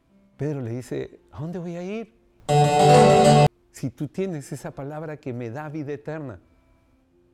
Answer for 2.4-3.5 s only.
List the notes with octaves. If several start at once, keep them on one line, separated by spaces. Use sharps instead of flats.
D3
D3
D3 G3
B3
G2 A3
D3
D3 D4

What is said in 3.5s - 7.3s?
Si tú tienes esa palabra que me da vida eterna.